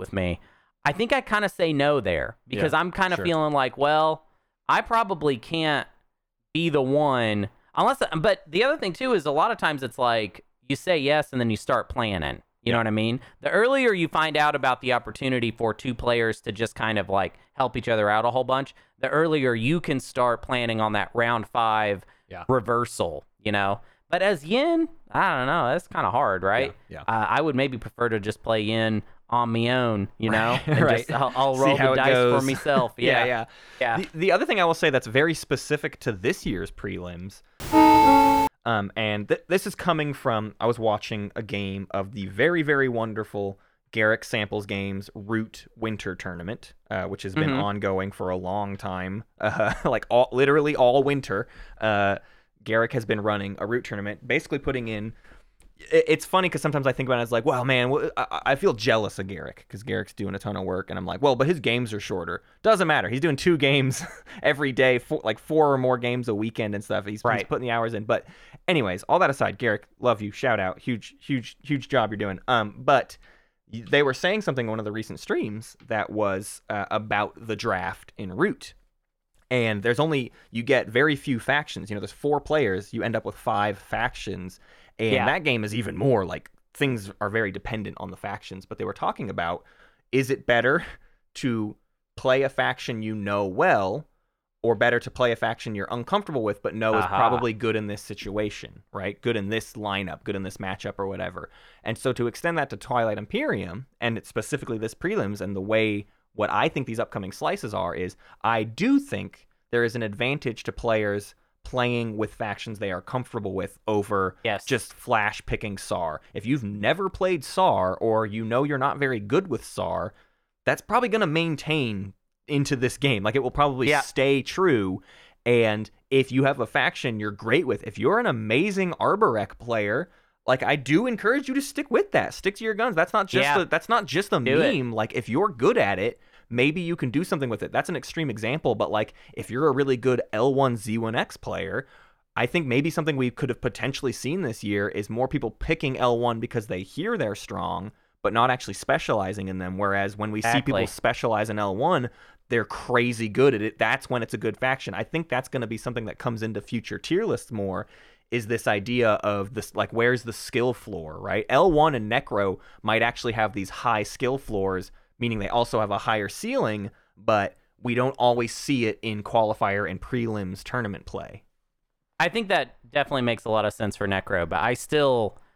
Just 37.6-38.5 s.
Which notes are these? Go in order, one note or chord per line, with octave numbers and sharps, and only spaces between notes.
D#4 A4
C#4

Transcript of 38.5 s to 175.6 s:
um, and th- this is coming from I was watching a game of the very, very wonderful Garrick Samples Games Root Winter Tournament, uh, which has been Mhm. ongoing for a long time, uh, like all, literally all winter. Uh, Garrick has been running a Root tournament, basically putting in it's funny because sometimes I think about it as like, well, man, I, feel jealous of Garrick because Garrick's doing a ton of work, and I'm like, well, but his games are shorter. Doesn't matter. He's doing two games every day, four, like four or more games a weekend and stuff. He's, he's putting the hours in. But, anyways, all that aside, Garrick, love you. Shout out, huge, huge, huge job you're doing. Um, but they were saying something in one of the recent streams that was uh, about the draft in Root and there's only you get very few factions. You know, there's four players. You end up with five factions, and Yeah. that game is even more like things are very dependent on the factions. But they were talking about is it better to play a faction you know well, or better to play a faction you're uncomfortable with but know is uh-huh. probably good in this situation, right? Good in this lineup, good in this matchup, or whatever. And so to extend that to Twilight Imperium and specifically this prelims and the way what I think these upcoming slices are is I do think there is an advantage to players playing with factions they are comfortable with over Yes. just flash picking SAR. If you've never played SAR or you know you're not very good with SAR, that's probably going to maintain into this game. Like it will probably Yeah. stay true. And if you have a faction you're great with, if you're an amazing Arborec player, like I do encourage you to stick with that. Stick to your guns. That's not just Yeah. a, that's not just a Do it. meme. Like if you're good at it, maybe you can do something with it. That's an extreme example, but like if you're a really good L1 Z1X player, I think maybe something we could have potentially seen this year is more people picking L1 because they hear they're strong, but not actually specializing in them. Whereas when we see people specialize in L1, they're crazy good at it. That's when it's a good faction. I think that's going to be something that comes into future tier lists more. Is this idea of this like where's the skill floor, right? L1 and Nekro might actually have these high skill floors, meaning they also have a higher ceiling, but we don't always see it in qualifier and prelims tournament play. I think that definitely makes a lot of sense for Nekro, but I still,